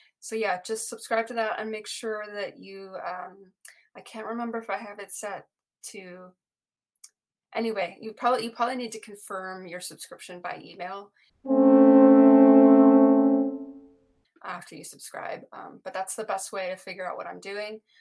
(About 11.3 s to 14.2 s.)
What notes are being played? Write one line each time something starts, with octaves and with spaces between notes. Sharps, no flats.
A3 C4 C#4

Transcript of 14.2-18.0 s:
after you subscribe. Um, but that's the best way to figure out what I'm doing.